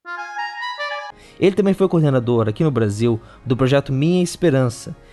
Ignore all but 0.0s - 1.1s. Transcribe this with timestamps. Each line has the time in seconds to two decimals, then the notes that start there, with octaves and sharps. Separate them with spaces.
0.06 F4
0.18 G#5
0.38 A#5
0.61 B5
0.79 D5
0.91 G#5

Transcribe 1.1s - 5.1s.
Ele também foi coordenador aqui no Brasil do projeto Minha Esperança.